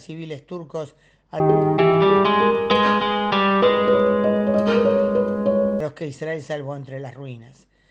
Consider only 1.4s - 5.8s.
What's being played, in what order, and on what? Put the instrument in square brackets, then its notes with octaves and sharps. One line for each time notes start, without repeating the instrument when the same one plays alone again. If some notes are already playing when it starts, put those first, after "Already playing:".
Already playing: [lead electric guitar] D#3 [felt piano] G4
[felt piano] G#4
[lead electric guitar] E3 [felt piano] G4
[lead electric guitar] G3 [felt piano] G4
[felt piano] G#4
[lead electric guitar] G#3
[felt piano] A#4
[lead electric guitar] G#3 [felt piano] B4
[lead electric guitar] G#3
G3
[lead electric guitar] G#3 [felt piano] B4
[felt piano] B4
C#5
D#5
C#5
D#5
A#4
B4
C#5
B4
C#5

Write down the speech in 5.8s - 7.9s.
los que Israel salvó entre las ruinas.